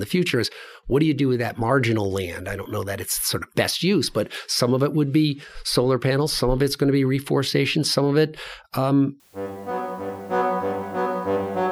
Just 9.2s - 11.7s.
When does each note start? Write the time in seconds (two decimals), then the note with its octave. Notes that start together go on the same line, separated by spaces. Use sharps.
9.35 G2
9.66 F#3 B3
9.98 G2
10.30 F#3 B3
10.61 G2
10.93 F#3 B3
11.25 G2
11.55 F#3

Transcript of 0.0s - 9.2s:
future is what do you do with that marginal land? I don't know that it's sort of best use, but some of it would be solar panels, some of it's going to be reforestation, some of it um,